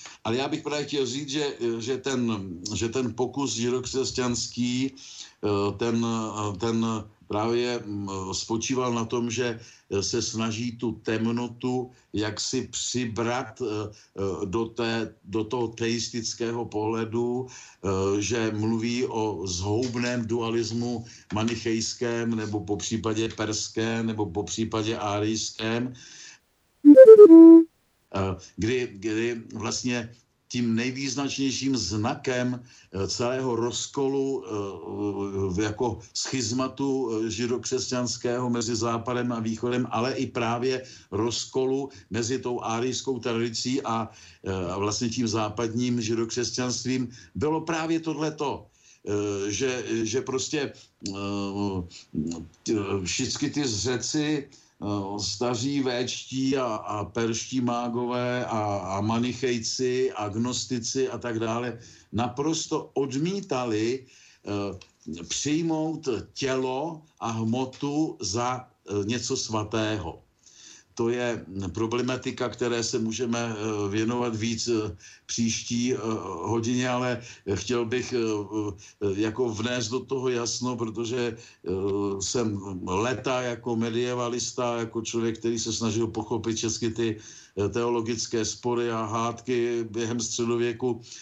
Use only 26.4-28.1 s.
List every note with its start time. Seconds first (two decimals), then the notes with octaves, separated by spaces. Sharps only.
26.85 D4
26.96 C5
27.06 A4
27.17 G#4
27.28 E4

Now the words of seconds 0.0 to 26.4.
Ale já bych právě chtěl říct, že, že, ten, že ten pokus židokřesťanský, eh, ten, ten právě mm, spočíval na tom, že se snaží tu temnotu jak si přibrat eh, eh, do, té, do toho teistického pohledu, že mluví o zhoubném dualismu manichejském nebo po případě perském nebo po případě árijském,